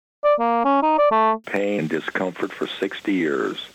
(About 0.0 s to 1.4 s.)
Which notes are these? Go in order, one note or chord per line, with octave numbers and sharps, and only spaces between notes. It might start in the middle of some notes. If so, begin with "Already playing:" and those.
D5
A#3
C#4
D#4
D5
A3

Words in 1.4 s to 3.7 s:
pain and discomfort for 60 years.